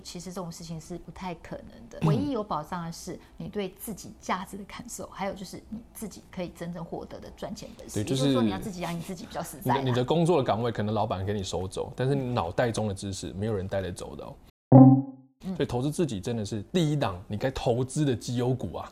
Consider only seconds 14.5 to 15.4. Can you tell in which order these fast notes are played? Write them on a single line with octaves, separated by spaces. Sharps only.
C3 C#4 C4